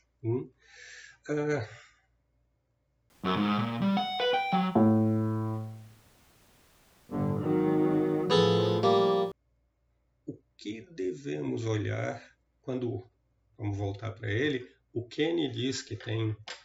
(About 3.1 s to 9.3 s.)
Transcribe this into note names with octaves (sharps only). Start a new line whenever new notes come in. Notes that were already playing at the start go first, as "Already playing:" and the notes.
F#2
G#2
A#2
G3
F#5
B4
G5
F#3
A2
G1 A2 D3
G#1 D#3 F#3
A2 F3 B3 G#4 A4
G3 A#3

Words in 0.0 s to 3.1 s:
Hum? Uh,